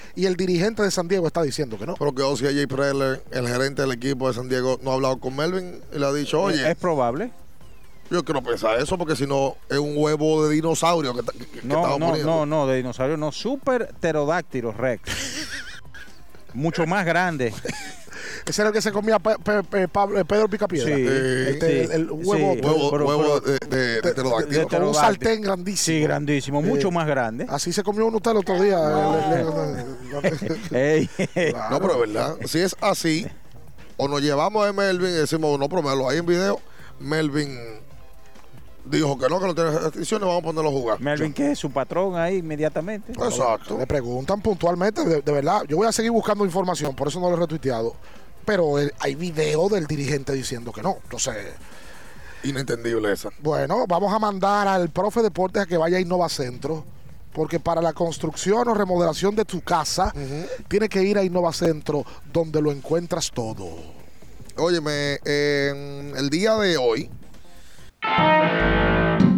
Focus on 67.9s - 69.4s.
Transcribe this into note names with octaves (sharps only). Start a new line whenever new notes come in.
F4 A4
F3 D#4
E3 A3
F#1
F#3 A#3 C4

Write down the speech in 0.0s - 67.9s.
Y el dirigente de San Diego está diciendo que no. Pero que Ozzy J. Preller, el gerente del equipo de San Diego, no ha hablado con Melvin y le ha dicho, oye, es probable. Yo quiero pensar eso porque si no es un huevo de dinosaurio que, que- que No, estaba no, poniendo. no, no, de dinosaurio no. Super pterodáctilo rex. Mucho más grande. Ese era el que se comía Pe- Pe- Pe- Pablo- Pedro Picapiedra. Sí, Este, sí, el, el huevo, sí. Huevo, Pero- huevo pero- de, de, de pterodáctilo. con un sartén grandísimo. Sí, grandísimo. Mucho Eh, más grande. Así se comió uno usted el otro día. No, pero es verdad. Si es así, o nos llevamos a Melvin y decimos, no, pero me lo hay en video. Melvin dijo que no, que no tiene restricciones, vamos a ponerlo a jugar. Melvin, que es su patrón ahí inmediatamente. Exacto. Le preguntan puntualmente, de, de verdad. Yo voy a seguir buscando información, por eso no lo he retuiteado. Pero eh, hay video del dirigente diciendo que no. Entonces, Inentendible esa. bueno, vamos a mandar al profe Deportes a que vaya a Innova Centro. Porque para la construcción o remodelación de tu casa, tiene que ir a Innova Centro, donde lo encuentras todo. Óyeme, en el día de hoy,